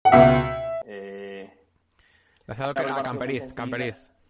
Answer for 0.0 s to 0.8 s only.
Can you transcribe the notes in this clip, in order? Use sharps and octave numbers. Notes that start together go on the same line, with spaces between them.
F#5
C#2 B2 E5